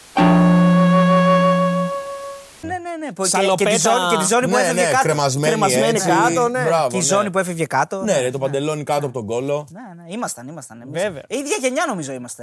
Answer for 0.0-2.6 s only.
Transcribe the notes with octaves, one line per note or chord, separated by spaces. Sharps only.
F3 D4 C#5 G5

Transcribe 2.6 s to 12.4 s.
ναι, ναι, ναι. Που- Και, Σαλοπέτα. και, τη ζώνη, και τη ζώνη που Ναι, έφευγε ναι, κάτω. κρεμασμένη, κρεμασμένη έτσι. κάτω, ναι. Μπράβο, Και η ναι. ζώνη που έφευγε κάτω. Ναι, ρε, το παντελόνι κάτω από τον κόλο. Ναι, ναι, ήμασταν, ήμασταν. εμείς. Βέβαια. Η ίδια γενιά νομίζω είμαστε.